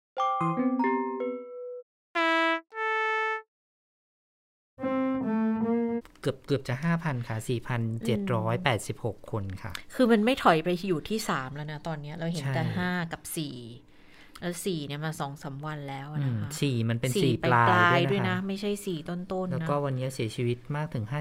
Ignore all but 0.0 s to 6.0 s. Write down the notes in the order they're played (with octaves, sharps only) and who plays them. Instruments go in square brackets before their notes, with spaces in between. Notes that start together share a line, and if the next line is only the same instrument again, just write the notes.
[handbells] C5 G5 D6
[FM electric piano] E3 C6 D#6
B3 C4
[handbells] G4 A#5
B4
[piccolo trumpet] E4
A4
[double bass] C4
A3
A#3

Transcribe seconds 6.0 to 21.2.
เกือบเกือบจะ5,000ค่ะ 4,786คนค่ะ คือมันไม่ถอยไปอยู่ที่สามแล้วนะ ตอนเนี้ยเราเห็นใช่แต่ห้ากับสี่ แล้วสี่เนี่ยมาสองสามวันแล้วอะอืนะมคะสี่มันเป็นสี่สี่ปปลายลายด้ด้ววยยนะนะคะไม่ใช่สี่ต้นๆแล้วนะก็วันนี้เสียชีวิตมากถึง